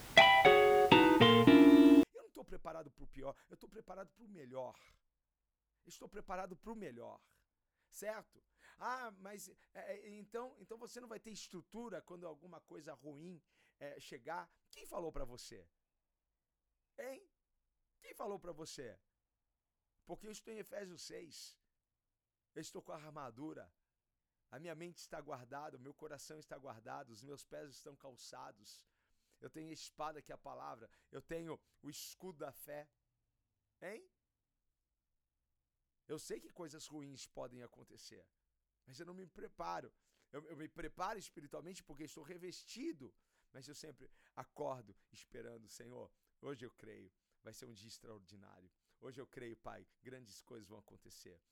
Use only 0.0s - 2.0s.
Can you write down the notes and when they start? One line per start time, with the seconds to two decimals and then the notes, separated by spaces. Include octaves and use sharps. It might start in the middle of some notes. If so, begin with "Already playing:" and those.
0.17 E5 G5 G#5 B5
0.45 F#4 G#4 C#5 F#5
0.92 D#4 E4 F#4 B4 A5 A#5
1.20 A#2 A4 A#4 F5 C6
1.47 C#4 D4 E4 F4 A#4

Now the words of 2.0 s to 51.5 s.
Eu não estou preparado para o pior, eu estou preparado para o melhor. Estou preparado para o melhor. Certo? Ah, mas é, é, então, então você não vai ter estrutura quando alguma coisa ruim é, chegar. Quem falou para você? Hein? Quem falou para você? Porque eu estou em Efésios 6. Eu estou com a armadura. A minha mente está guardada, o meu coração está guardado, os meus pés estão calçados eu tenho a espada que é a palavra, eu tenho o escudo da fé. Hein? Eu sei que coisas ruins podem acontecer, mas eu não me preparo. Eu, eu me preparo espiritualmente porque estou revestido, mas eu sempre acordo esperando, Senhor, hoje eu creio, vai ser um dia extraordinário. Hoje eu creio, Pai, grandes coisas vão acontecer.